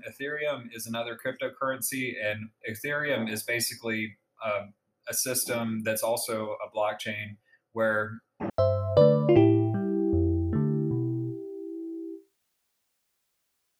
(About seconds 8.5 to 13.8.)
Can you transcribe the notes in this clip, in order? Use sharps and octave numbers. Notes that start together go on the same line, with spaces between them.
G2 C5 E5
D3 A3 B4 D5
F4
A2 E4 G4
G3
F2
D3 A3
B2